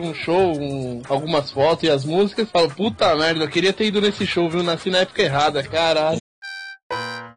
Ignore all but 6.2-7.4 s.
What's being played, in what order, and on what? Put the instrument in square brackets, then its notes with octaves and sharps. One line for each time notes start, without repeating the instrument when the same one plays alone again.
[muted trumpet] G5
[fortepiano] A#2 B4 [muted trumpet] G5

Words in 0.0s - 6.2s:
um show, um- algumas fotos e as músicas, falo, puta merda, eu queria ter ido nesse show, viu? Nasci na época errada, caralho.